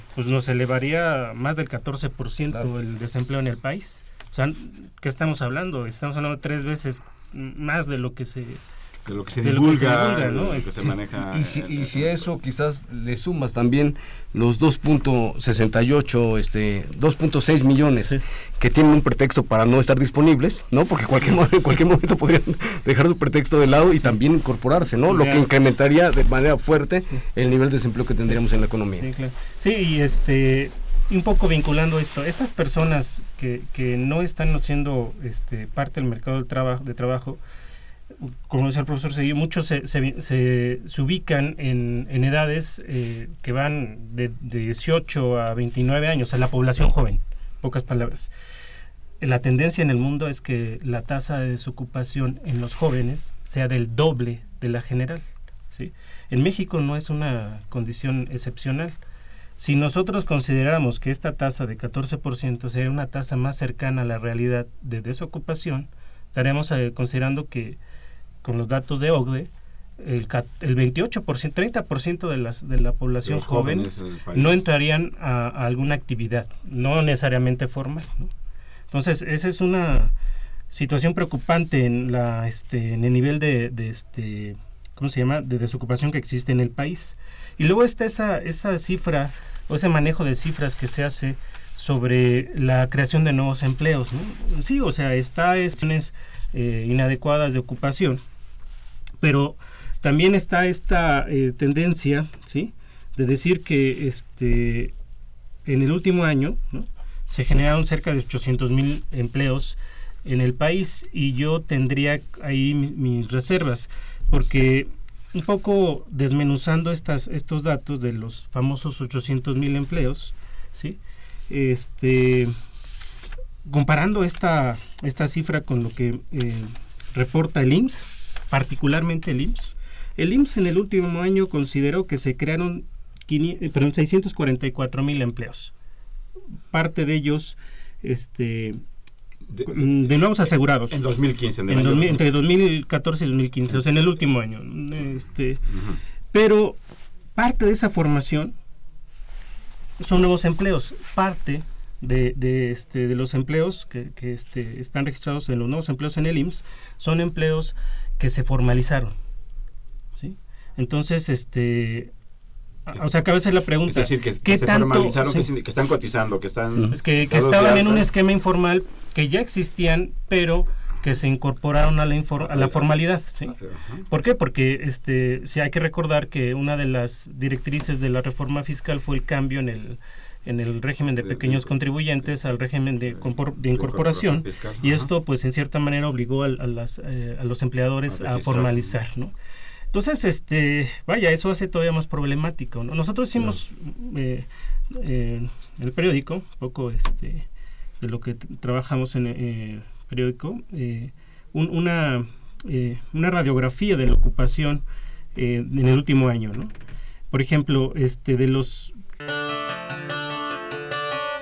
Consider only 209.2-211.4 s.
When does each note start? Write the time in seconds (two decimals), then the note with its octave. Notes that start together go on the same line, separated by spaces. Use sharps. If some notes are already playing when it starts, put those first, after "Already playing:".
Already playing: D3
209.28 D4
209.49 A3
209.69 F3
209.90 D3
210.10 D4
210.30 A3
210.51 F3
210.71 D3
210.91 D4
211.11 C#4